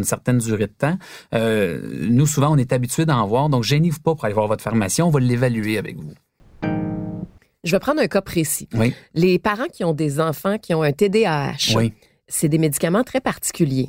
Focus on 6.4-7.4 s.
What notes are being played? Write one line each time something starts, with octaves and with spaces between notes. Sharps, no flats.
A#1 G#2 D#3 G5